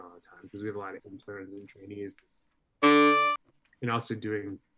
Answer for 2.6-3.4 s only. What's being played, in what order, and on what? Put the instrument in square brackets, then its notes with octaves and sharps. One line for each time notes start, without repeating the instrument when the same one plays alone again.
[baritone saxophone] D3 [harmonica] D5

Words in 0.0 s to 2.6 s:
all the time because we have a lot of interns and trainees